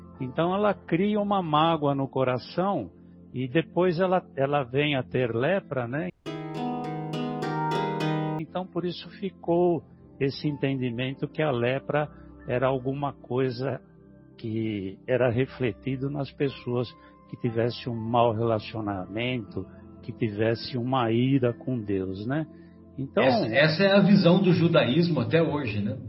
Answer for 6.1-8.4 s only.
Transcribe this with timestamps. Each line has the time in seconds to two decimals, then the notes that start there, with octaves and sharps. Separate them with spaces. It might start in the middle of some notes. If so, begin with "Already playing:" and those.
6.26 D#3 E4 G#4
6.54 G#3 B3
6.84 D#3
7.13 G#3 B3
7.42 D#3 G4 A#4
7.71 G3 A#3 G#4 B4
8.00 D#3 B4 D#5